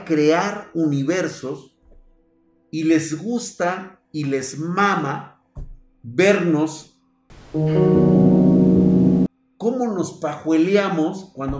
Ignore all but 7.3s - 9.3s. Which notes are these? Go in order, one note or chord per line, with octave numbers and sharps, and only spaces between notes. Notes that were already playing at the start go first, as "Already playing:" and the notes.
D#3
F#3
E2
C3
D#3
F#3
E2
C3